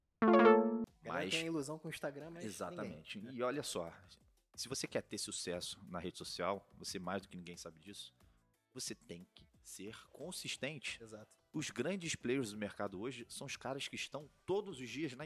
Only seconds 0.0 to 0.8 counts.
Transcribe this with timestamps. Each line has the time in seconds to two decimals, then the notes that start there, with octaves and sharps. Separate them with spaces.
0.22 A3
0.28 F4
0.33 C#5
0.39 A#3
0.45 A4